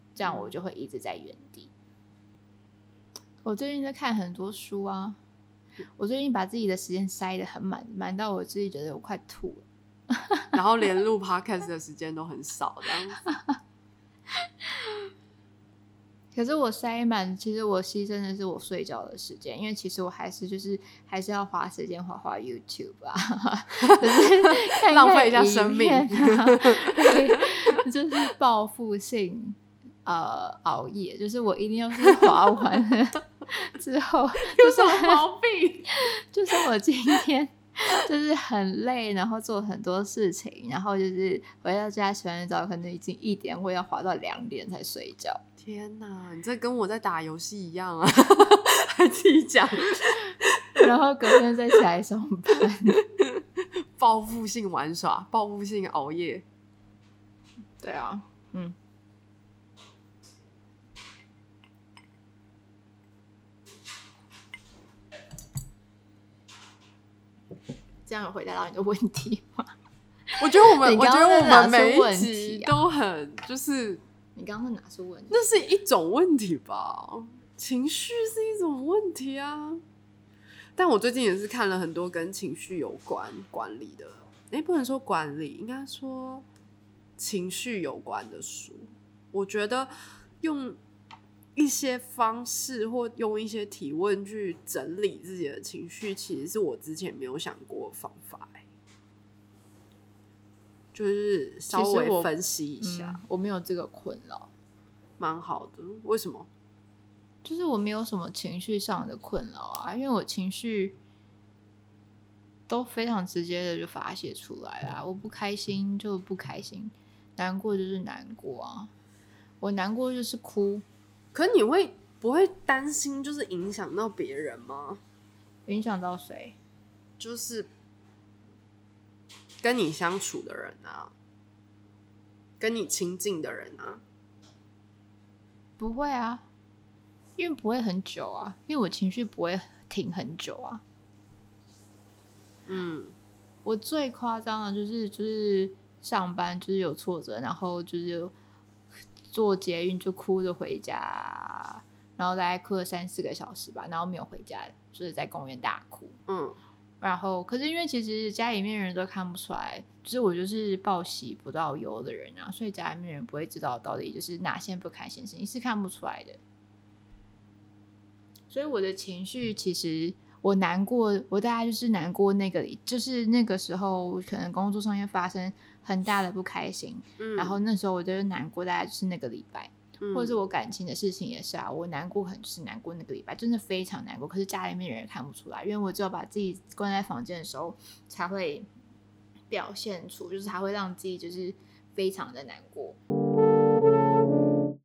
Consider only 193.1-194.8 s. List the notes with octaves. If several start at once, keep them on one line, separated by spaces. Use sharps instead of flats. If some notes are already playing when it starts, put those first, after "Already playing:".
Already playing: D3 G3 A#3
A4
C#3 F3 A3 A4
D4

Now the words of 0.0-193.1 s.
这样我就会一直在原地。我最近在看很多书啊，我最近把自己的时间塞得很满，满到我自己觉得我快吐了。然后连录 podcast 的时间都很少，这样子。可是我塞满，其实我牺牲的是我睡觉的时间，因为其实我还是就是 还是要花时间花花 YouTube 啊，浪费一下生命就是报复性呃熬夜， 就是我一定要是滑完了之后，有什么毛病？就是我今天就是很累，然后做很多事情，然后就是回到家洗完澡，可能已经一点，我要滑到两点才睡觉。天哪，你这跟我在打游戏一样啊！还自己讲然后隔天再起来上班。报复性玩耍、报复性熬夜。对啊，嗯。这样有回答到你的问题吗？我觉得我们，我觉得我们每一集都很就是，你刚刚是哪出问题？那是一种问题吧？情绪是一种问题啊。但我最近也是看了很多跟情绪有关管理的，哎、不能说管理，应该说情绪有关的书。我觉得用一些方式或用一些提问去整理自己的情绪，其实是我之前没有想过的方法、欸。就是稍微分析一下，嗯，我没有这个困扰，蛮、好的。为什么？就是我没有什么情绪上的困扰啊，因为我情绪都非常直接的就发泄出来啦。我不开心就不开心，难过就是难过啊。我难过就是哭，可你会不会担心，就是影响到别人吗？影响到谁？就是跟你相处的人啊，跟你亲近的人啊。不会啊，因为不会很久啊，因为我情绪不会停很久啊。嗯我最夸张的就是就是上班就是有挫折，然后就是坐捷运就哭着回家，然后大概哭了三四个小时吧，然后没有回家，就是在公园大哭。嗯然后，可是因为其实家里面人都看不出来，就是我就是报喜不报忧的人啊，所以家里面人不会知道到底就是哪些不开心事情是看不出来的。所以我的情绪其实我难过，我大概就是难过那个，就是那个时候可能工作上面发生很大的不开心，嗯，然后那时候我就难过，大概就是那个礼拜。嗯或者是我感情的事情也是啊，我难过很就是难过那个礼拜，真的非常难过。可是家里面人也看不出来，因为我只有把自己关在房间的时候才会表现出，就是才会让自己就是非常的难过。